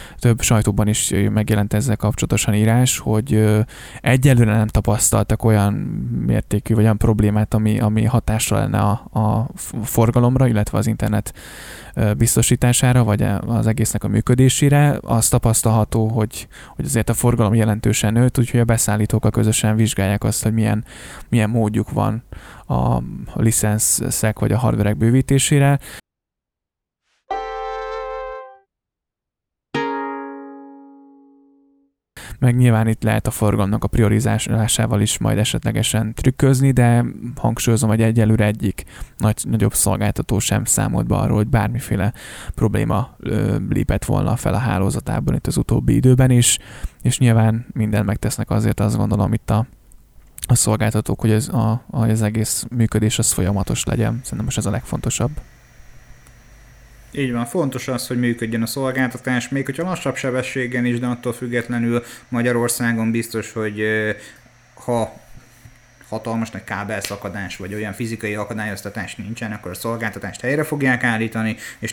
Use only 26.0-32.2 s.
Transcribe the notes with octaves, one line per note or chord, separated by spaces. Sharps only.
D#1 G4 A4 C5
C#4 G#4 A#4 C6